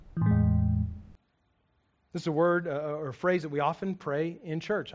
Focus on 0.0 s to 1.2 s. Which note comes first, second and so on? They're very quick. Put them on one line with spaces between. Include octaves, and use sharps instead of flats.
E3 A2 G#3 E2